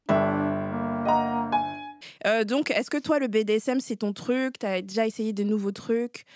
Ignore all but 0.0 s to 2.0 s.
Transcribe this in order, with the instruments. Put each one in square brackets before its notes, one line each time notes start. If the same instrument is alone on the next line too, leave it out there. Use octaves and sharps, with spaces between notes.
[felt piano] G1 G2 E5 [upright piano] G3 [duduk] D4
[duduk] A#3
[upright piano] D#5 F#5 A#5
G#5